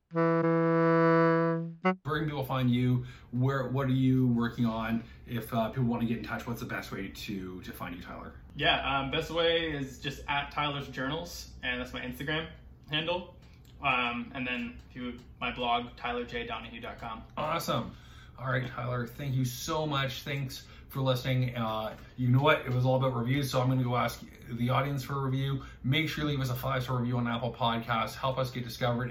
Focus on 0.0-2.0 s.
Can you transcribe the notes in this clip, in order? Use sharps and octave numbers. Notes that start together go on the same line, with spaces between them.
E3
E3
F#3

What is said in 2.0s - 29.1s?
Where can people find you? Where what are you working on? If uh, people want to get in touch, what's the best way to to find you, Tyler? Yeah, um, best way is just at Tyler's Journals, and that's my Instagram handle. Um, and then if my blog, tylerjdonahue.com. Awesome. All right, Tyler. Thank you so much. Thanks for listening. Uh, you know what? It was all about reviews, so I'm going to go ask the audience for a review. Make sure you leave us a five star review on Apple Podcasts. Help us get discovered.